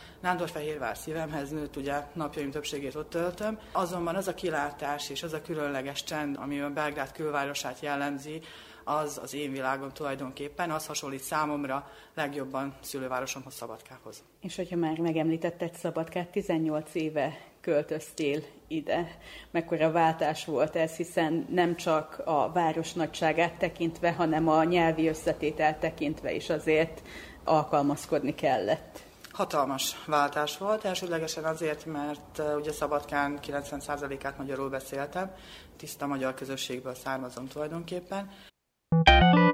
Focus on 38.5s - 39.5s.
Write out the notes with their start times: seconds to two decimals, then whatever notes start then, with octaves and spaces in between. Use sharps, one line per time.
38.92 E3
39.07 C2 F4 D#5 G5
39.21 F3 F#5
39.33 D4 B4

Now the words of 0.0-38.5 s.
Nándorfehérvár szívemhez nőtt, ugye napjaim többségét ott töltöm. Azonban az a kilátás és az a különleges csend, ami a Belgrád külvárosát jellemzi, az az én világom tulajdonképpen, az hasonlít számomra legjobban szülővárosomhoz, Szabadkához. És hogyha már megemlítetted Szabadkát, 18 éve költöztél ide. Mekkora váltás volt ez, hiszen nem csak a város nagyságát tekintve, hanem a nyelvi összetételt tekintve is azért alkalmazkodni kellett. Hatalmas váltás volt, elsődlegesen azért, mert uh, ugye Szabadkán 90%-át magyarul beszéltem, tiszta magyar közösségből származom tulajdonképpen,